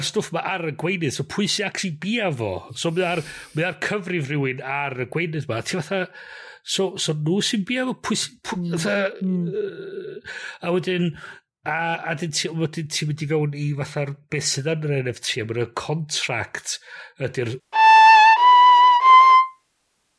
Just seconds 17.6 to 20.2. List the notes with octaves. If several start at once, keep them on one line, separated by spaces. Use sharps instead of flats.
A5
B5
C6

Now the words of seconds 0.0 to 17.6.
stwff mae ar y gweinydd, so pwy sy'n actually bia fo? So mae ar, mae ar cyfrif rhywun ar y gweinydd ma. Ti'n fatha, so, so nhw sy'n bia fo? Pwy sy'n... Mm. Uh, a wedyn, A, a dyn ti'n ti, ti mynd i fewn i fatha'r beth sydd yn yr NFT a mae'n contract ydy'r